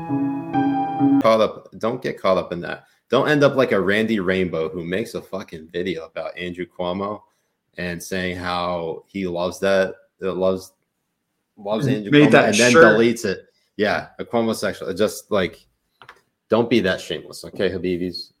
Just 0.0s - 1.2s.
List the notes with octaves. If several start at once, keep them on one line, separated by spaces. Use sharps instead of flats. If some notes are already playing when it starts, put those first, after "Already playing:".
Already playing: E3 G#5
C#3
C#3 G5
C#3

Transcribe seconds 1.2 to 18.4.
caught up. Don't get caught up in that. Don't end up like a Randy Rainbow who makes a fucking video about Andrew Cuomo and saying how he loves that, that loves loves Andrew Made Cuomo, and then shirt. deletes it. Yeah, a Cuomo sexual. Just like, don't be that shameless, okay, Habibis.